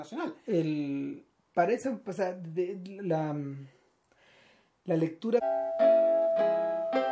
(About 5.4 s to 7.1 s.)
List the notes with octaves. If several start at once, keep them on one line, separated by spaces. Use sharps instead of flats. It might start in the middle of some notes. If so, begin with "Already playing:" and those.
Already playing: C#4 G4 E5
A#3 C#4 E4 G#4 E5
F3 G#3 C4 E4 G#4
C4 G4 C5